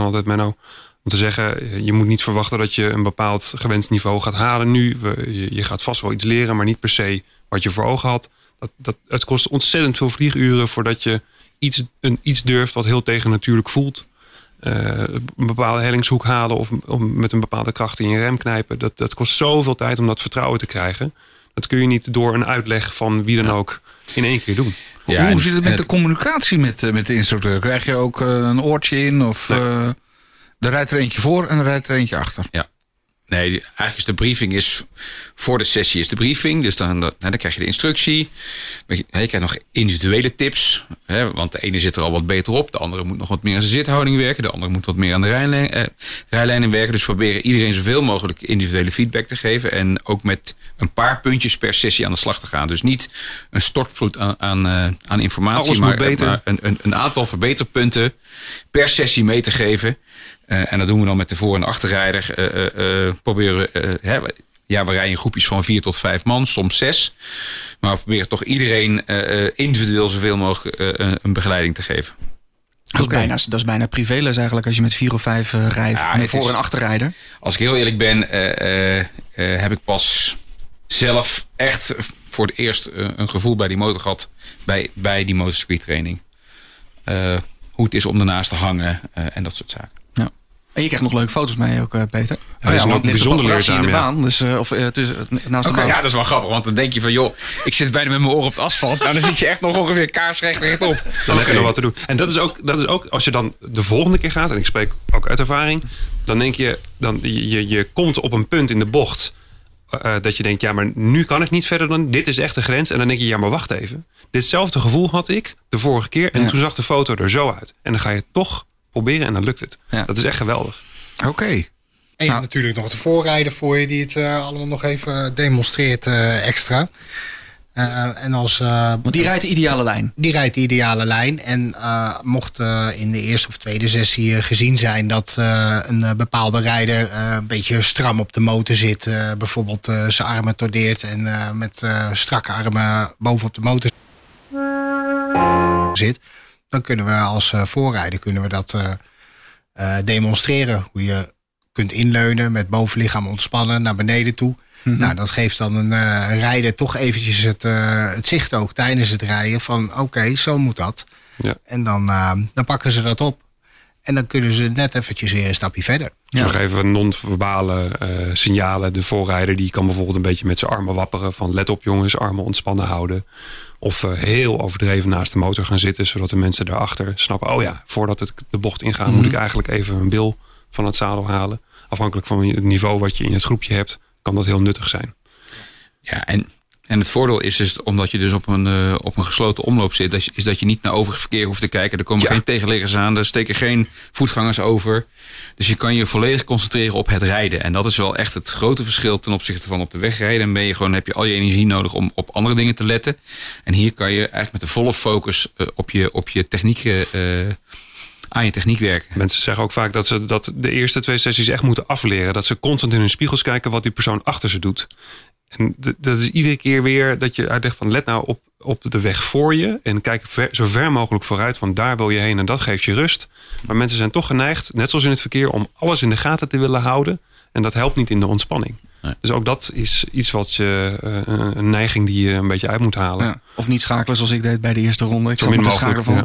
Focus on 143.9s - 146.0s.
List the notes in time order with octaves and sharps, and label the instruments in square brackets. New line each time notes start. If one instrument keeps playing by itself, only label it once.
[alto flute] C#4
[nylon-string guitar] F2 G#5 [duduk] F4